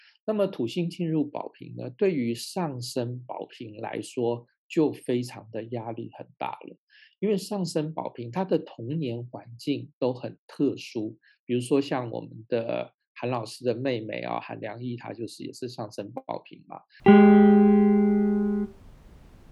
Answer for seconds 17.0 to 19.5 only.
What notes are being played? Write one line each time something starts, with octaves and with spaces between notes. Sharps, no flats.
G#3 G4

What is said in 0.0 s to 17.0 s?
那么土星进入宝瓶呢，对于上升宝瓶来说，就非常的压力很大了。因为上升宝瓶它的童年环境都很特殊，比如说像我们的。韩老师的妹妹啊，韩良义，她就是也是上升宝瓶嘛。